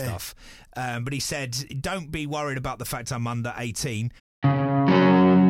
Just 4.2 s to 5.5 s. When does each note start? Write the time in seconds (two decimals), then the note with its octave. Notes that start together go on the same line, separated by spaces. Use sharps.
4.44 C#3
4.88 F#3 C#4